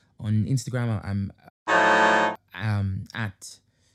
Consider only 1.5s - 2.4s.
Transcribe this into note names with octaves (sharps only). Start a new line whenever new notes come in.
A2 F3 F#3 A3 D#4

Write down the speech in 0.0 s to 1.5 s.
On Instagram, I'm